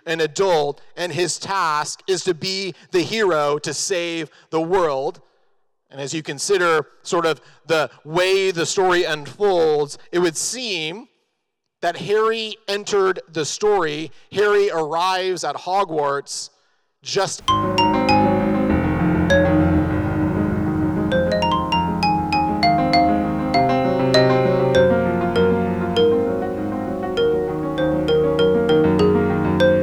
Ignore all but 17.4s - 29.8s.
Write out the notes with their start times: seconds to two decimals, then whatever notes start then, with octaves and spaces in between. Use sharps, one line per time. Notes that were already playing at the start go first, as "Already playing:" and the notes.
17.48 G#1 C6
17.63 F#3
17.78 G#2 A#5
17.94 C4
18.09 G#1 G#5
18.24 F#3
18.39 G#2
18.54 C4
18.70 F1
18.84 D#3
19.00 F2
19.15 F1
19.30 F1 C#5
19.45 D#3
19.60 F2
19.75 F1
19.90 G#1
20.06 D#3
20.21 F#2
20.36 G#3
20.51 G#1
20.66 D#3
20.81 F#2
20.96 G#3
21.12 F2 C5
21.26 G#3
21.32 D#5
21.42 D#3 A#5
21.52 C6
21.57 F2
21.72 F2 A#5
21.87 G#3
22.03 D#3 G#5
22.18 F2
22.33 D#2 G#5
22.48 G#3
22.63 D#3 F5
22.78 C4
22.93 D#2 F5
23.09 G#3
23.24 D#3
23.39 C4
23.54 C3 F5
23.69 C4
23.84 F#3
23.99 C3
24.14 C3 D#5
24.30 C4
24.45 F#3
24.60 C3
24.75 F#2 C5
24.90 A#3
25.05 F3
25.21 F4
25.36 F#2 A#4
25.51 A#3
25.66 F3
25.81 F4
25.96 G#2 A#4
26.12 C4
26.27 F#3
26.42 F#4
26.57 G#2
26.72 C4
26.87 F#3
27.03 F#4
27.17 D#2 A#4
27.33 F#3
27.48 D#3
27.63 C#4
27.78 D#2 C5
27.93 F#3
28.08 D#3 A#4
28.24 C#4
28.39 F#2 A#4
28.54 A#3
28.69 D#3 A#4
28.84 F#2
28.99 F#2 G#4
29.14 A#3
29.30 D#3
29.45 F#2
29.60 C5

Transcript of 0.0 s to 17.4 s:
an adult. And his task is to be the hero to save the world. And as you consider sort of the way the story unfolds, it would seem that Harry entered the story. Harry arrives at Hogwarts just